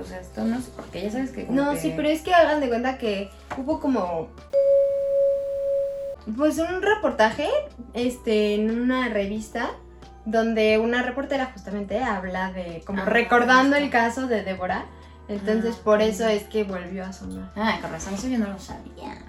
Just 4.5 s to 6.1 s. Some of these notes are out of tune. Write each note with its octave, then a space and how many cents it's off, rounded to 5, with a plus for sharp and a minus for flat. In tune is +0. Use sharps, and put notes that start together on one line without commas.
C#5 +0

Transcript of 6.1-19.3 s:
pues un reportaje, este, en una revista, donde una reportera justamente habla de, como Ah, recordando el caso de Débora. Entonces, Ah, por eso es que volvió a sonar. Ah, con razón, eso yo no lo sabía.